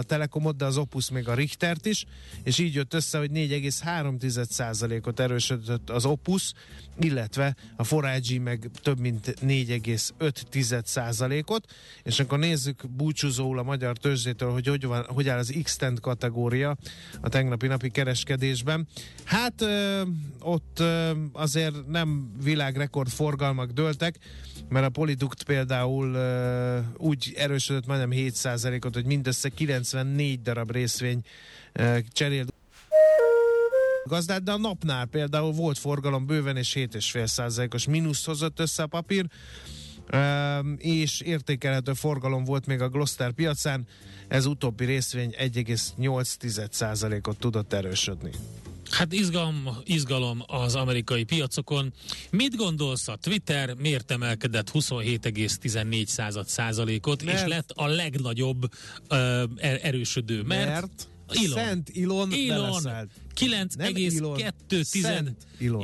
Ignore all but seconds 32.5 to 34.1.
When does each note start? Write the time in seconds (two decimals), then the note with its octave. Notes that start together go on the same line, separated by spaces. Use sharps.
32.92 D#5
33.19 A#4
33.72 C5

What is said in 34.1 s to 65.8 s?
gazdát, de a napnál például volt forgalom bőven és 7,5%-os mínuszt hozott össze a papír. És értékelhető forgalom volt még a Gloster piacán, ez utóbbi részvény 1,8%-ot tudott erősödni. Hát izgalom, izgalom az amerikai piacokon. Mit gondolsz a Twitter miért emelkedett 27,14 százalékot, és lett a legnagyobb uh, erősödő? Mert, mert Elon. Szent Elon, Elon 9,2